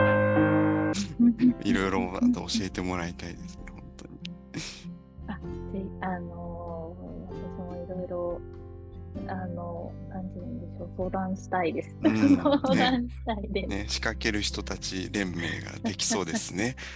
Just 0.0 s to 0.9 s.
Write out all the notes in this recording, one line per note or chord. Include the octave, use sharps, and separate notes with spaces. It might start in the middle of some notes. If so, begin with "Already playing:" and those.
Already playing: G#1 C5
D#3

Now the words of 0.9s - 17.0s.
いろいろまた教えてもらいたいですね、本当に。であのー私もいろいろあのなんていうんでしょう相談したいです。うん 相談したいです。ね、仕掛ける人たち連盟ができそうですね。